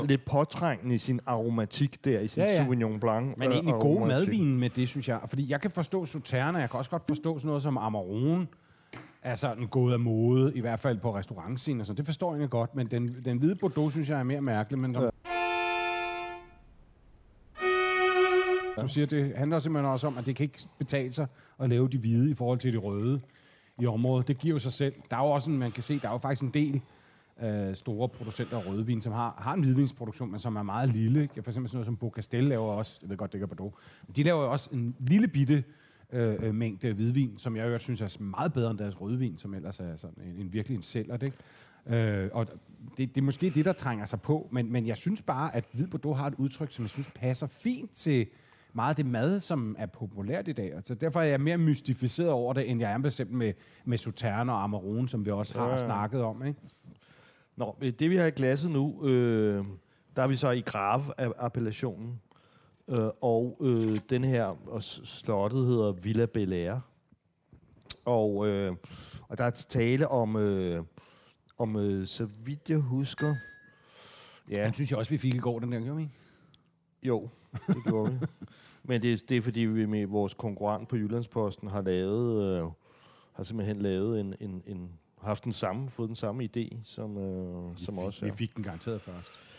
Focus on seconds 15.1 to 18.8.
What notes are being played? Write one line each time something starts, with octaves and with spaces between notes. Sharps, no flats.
F4 A4
F#4 D#5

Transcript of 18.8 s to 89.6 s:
Du siger, det handler simpelthen også om, at det kan ikke betale sig at lave de hvide i forhold til de røde i området. Det giver jo sig selv. Der er jo også en, man kan se, der er jo faktisk en del øh, store producenter af rødvin, som har, har en hvidvinsproduktion, men som er meget lille. For eksempel sådan noget som Bocastel laver også, jeg ved godt, det ikke er Bordeaux, men de laver jo også en lille bitte øh, øh, mængde hvidvin, som jeg jo synes er meget bedre end deres rødvin, som ellers er sådan en, en virkelig en sælger, ikke? Øh, og det, det er måske det, der trænger sig på, men, men jeg synes bare, at hvid Bordeaux har et udtryk, som jeg synes passer fint til meget af det mad, som er populært i dag. Så derfor er jeg mere mystificeret over det, end jeg er bestemt med, med Sauternes og Amarone, som vi også har Ja, snakket om. Ikke? Nå, det vi har i glasset nu, øh, der er vi så i Grave-appellationen. Øh, og øh, den her og slottet hedder Villa Bel Air. Og, øh, og der er tale om, øh, om øh, så vidt jeg husker... Ja, Den synes jeg også, vi fik i går, den der, gjorde vi? jo, det gjorde vi. Men det, det er fordi, vi med vores konkurrent på Jyllandsposten har lavet, øh, har simpelthen lavet en, en, en haft den samme, fået den samme idé, som, øh, som vi, også Vi fik den garanteret først.